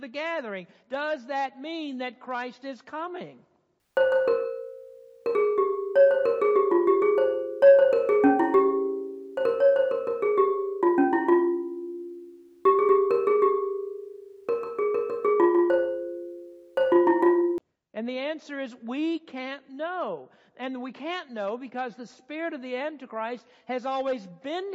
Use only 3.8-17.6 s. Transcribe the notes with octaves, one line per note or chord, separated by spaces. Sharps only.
C5
C5
A#4
A#4
G#4
G4
C#5
C5
A#4
G#4
G4
F4
G4
G#4
C5
C#5
C5
A#4
G#4
C#4
E4
G4
C5
A#4
C#5
C5
A#4
A#4
G#4
G4
F4
C#4
E4
F4
G4
G#4
G4
A#4
G#4
G4
A#4
A#4
G#4
A#4
A#4
G#4
F4
F4
C5
C5
F4
E4
F4